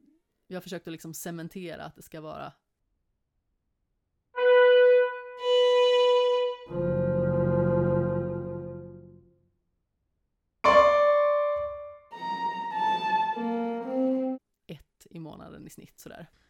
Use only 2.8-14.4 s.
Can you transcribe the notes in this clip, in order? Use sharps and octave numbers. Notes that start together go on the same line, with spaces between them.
B4
B4
F#1 F3
D5 C6 C#6 D7
A#5
A5
A#3
C4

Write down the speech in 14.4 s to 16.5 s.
ett i månaden i snitt sådär.